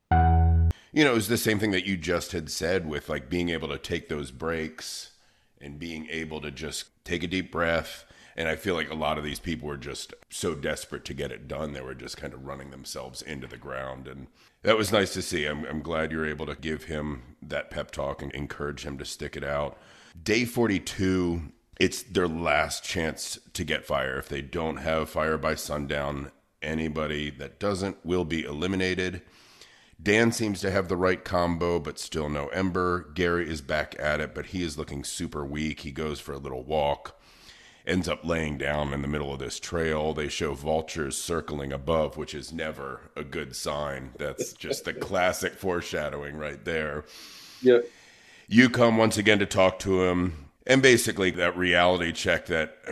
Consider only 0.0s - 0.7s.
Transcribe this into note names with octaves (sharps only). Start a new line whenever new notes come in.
E2 F#5